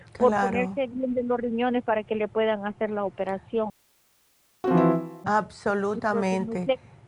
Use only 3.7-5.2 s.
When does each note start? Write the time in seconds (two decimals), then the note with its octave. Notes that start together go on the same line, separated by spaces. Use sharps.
4.64 F#4
4.67 C4
4.71 F3
4.74 E3
4.77 E4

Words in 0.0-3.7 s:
por ponerse bien de los riñones para que le puedan hacer la operación.